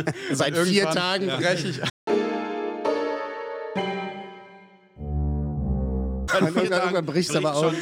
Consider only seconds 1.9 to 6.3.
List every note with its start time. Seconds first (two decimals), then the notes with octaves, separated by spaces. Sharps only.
2.07 G#3 A#3 D#4 F4 G#4 A4
2.84 D4 A4 A#4 C#5 D#5
3.75 F#3 G3 G5 C7 F#7
5.01 D2
5.58 C2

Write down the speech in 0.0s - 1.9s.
Seit vier Irgendwann Tagen breche ich an.